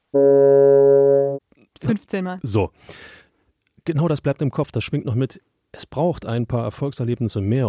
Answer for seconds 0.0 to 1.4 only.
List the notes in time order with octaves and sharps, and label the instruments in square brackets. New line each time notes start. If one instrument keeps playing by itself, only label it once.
[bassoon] C#3